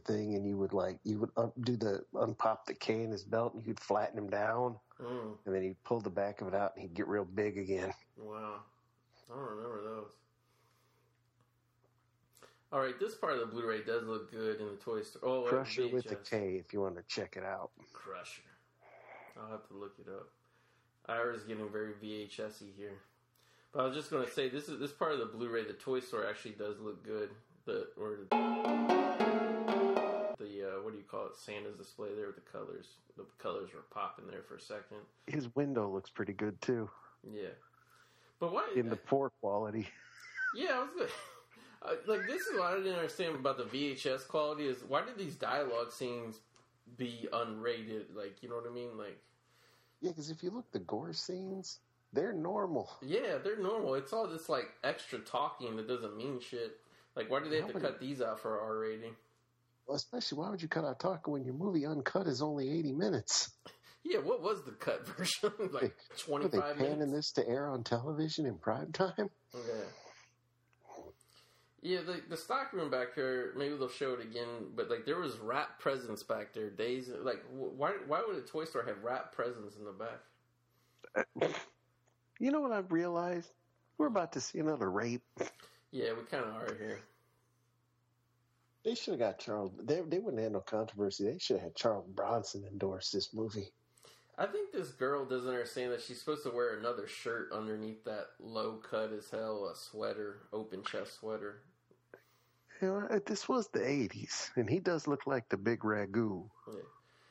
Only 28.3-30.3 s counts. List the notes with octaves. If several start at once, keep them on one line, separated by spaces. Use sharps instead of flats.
A#3 A4 G#5
A#3 D4
C#4 D#4 F#4
A3 A#3 G#4
G3 A3 A#3
D#5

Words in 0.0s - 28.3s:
thing, and you would like you would up, do the unpop the K in his belt, and you could flatten him down, Mm, and then he'd pull the back of it out, and he'd get real big again. wow, I don't remember those. All right, this part of the Blu-ray does look good in the toy store. Oh, Crusher with the K, if you want to check it out. Crusher. I'll have to look it up. Ira's getting very VHS-y here. But I was just going to say this is this part of the Blu-ray. The toy store actually does look good. The or